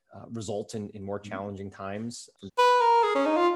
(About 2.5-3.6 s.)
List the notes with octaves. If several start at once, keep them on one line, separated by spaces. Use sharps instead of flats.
B4
A#4
G#4
C#4
D#4
F4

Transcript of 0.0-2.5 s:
uh, result in, in more mm-hmm. challenging times from